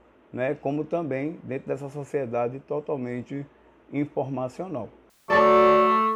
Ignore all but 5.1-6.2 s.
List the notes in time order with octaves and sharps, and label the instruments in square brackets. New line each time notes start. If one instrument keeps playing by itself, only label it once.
[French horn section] F#3 [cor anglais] A3 [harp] A4 A5 D6 [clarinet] D5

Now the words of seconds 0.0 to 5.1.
né? Como também dentro dessa sociedade totalmente informacional.